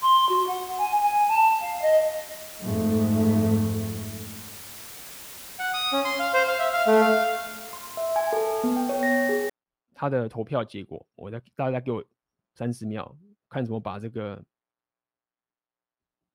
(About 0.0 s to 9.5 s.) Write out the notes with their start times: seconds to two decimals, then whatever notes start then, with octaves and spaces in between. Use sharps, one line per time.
0.01 C6
0.29 F#4
0.47 F#5
0.77 G#5
1.00 G#5
1.28 A5
1.60 F5
1.81 D#5
2.61 F2 G#2 A3
5.59 F#5
5.74 D#6
5.92 C#4
6.05 C6
6.20 F5
6.34 C5
6.48 F5
6.59 E5
6.73 F5
6.87 A3
7.01 F5
7.73 C6
7.97 E5
8.16 G#5
8.33 A4
8.64 B3
8.76 G5
8.89 C#5
9.03 A#6
9.29 G#4